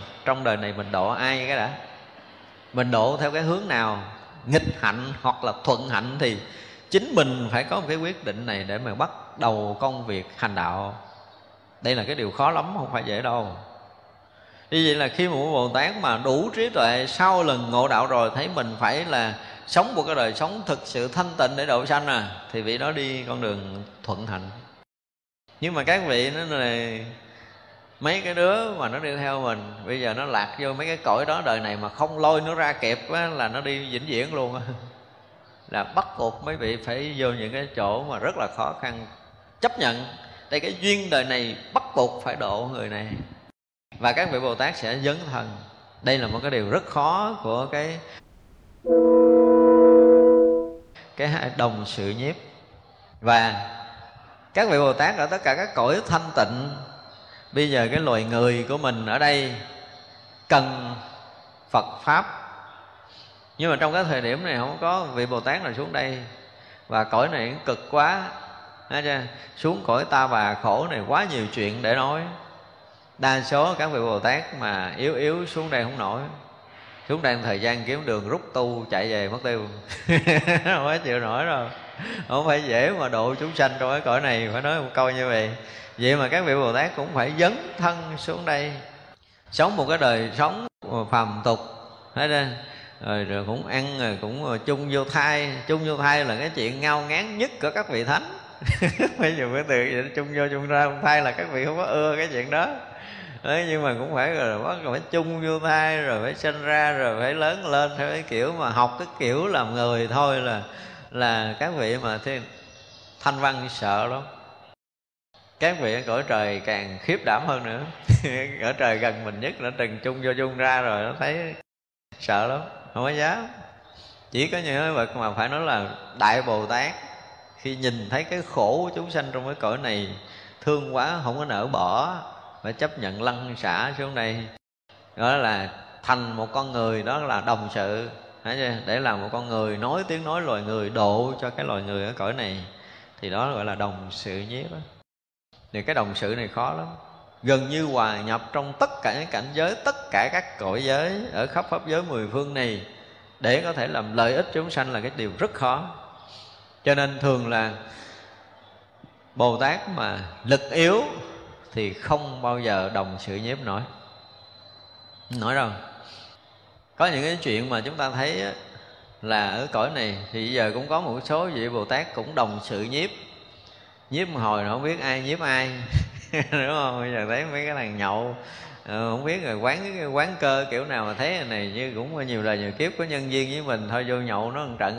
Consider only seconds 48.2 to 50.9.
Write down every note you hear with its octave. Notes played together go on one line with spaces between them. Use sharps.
A#3 E4 B4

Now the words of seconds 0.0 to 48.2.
trong đời này mình độ ai cái đã. Mình độ theo cái hướng nào, nghịch hạnh hoặc là thuận hạnh thì chính mình phải có một cái quyết định này để mà bắt đầu công việc hành đạo. Đây là cái điều khó lắm, không phải dễ đâu. Như vậy là khi một bồ tát mà đủ trí tuệ sau lần ngộ đạo rồi, thấy mình phải là sống một cái đời sống thực sự thanh tịnh để độ sanh à thì vị đó đi con đường thuận hạnh nhưng mà các vị nó là mấy cái đứa mà nó đi theo mình bây giờ nó lạc vô mấy cái cõi đó đời này mà không lôi nó ra kịp á, là nó đi vĩnh viễn luôn á. Là bắt buộc mấy vị phải vô những cái chỗ mà rất là khó khăn. Chấp nhận đây cái duyên đời này bắt buộc phải độ người này. Và các vị bồ tát sẽ dấn thân. Đây là một cái điều rất khó của cái